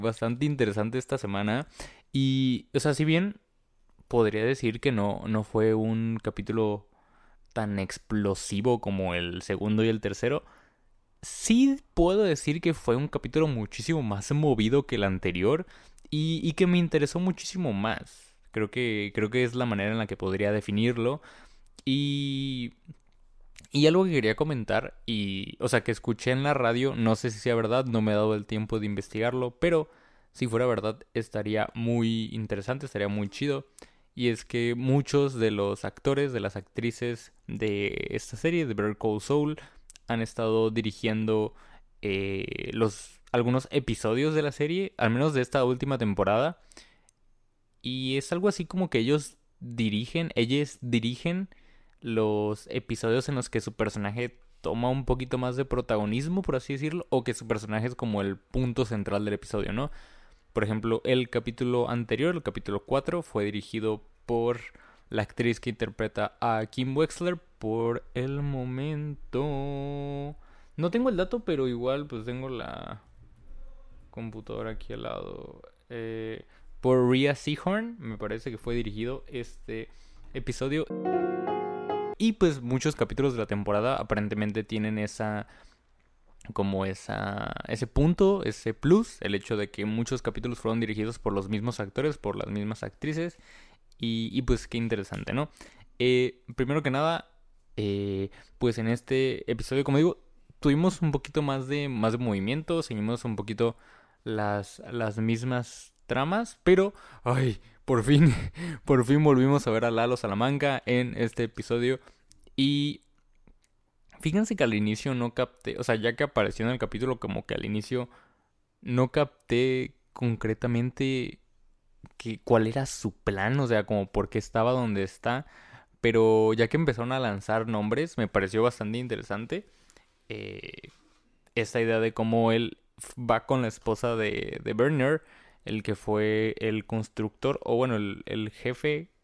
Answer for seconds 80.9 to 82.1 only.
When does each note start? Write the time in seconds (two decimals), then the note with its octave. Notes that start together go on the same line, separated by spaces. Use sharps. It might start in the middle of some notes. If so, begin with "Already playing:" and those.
Already playing: D#3 F#3 A#3 C5
81.05 F#4
81.13 F4
81.20 F#4
81.47 G#4
81.89 G#4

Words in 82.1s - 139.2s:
Y pues muchos capítulos de la temporada aparentemente tienen esa como esa, ese punto, ese plus, el hecho de que muchos capítulos fueron dirigidos por los mismos actores, por las mismas actrices, y, pues qué interesante, ¿no? Eh, primero que nada, eh, pues en este episodio, como digo, tuvimos un poquito más de, más de movimiento, seguimos un poquito las, las mismas tramas, pero, ay, por fin, por fin volvimos a ver a Lalo Salamanca en este episodio, y Fíjense que al inicio no capté, o sea, ya que apareció en el capítulo, como que al inicio no capté concretamente que, cuál era su plan, o sea, como por qué estaba donde está. Pero ya que empezaron a lanzar nombres, me pareció bastante interesante eh, esta idea de cómo él va con la esposa de, de Berner, el que fue el constructor, o bueno, el, el jefe,